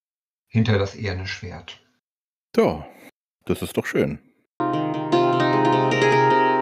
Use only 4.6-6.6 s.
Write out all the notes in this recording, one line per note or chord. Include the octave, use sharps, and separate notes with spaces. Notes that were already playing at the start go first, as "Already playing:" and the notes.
Already playing: C3 G#3 D#4 F4
D#3
D#3
C3 F4
C3
D#4
G#3
F4
C3
C3 A#4
G#4
C3 A#4
C3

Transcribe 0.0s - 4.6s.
hinter das eherne Schwert. Ja, das ist doch schön.